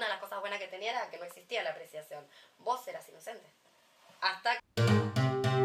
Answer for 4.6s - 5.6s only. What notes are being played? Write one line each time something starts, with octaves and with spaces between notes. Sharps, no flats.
A#2
G#2
C3
C3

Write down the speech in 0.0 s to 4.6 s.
de las cosas buenas que tenía era que no existía la apreciación. Vos eras inocente. Hasta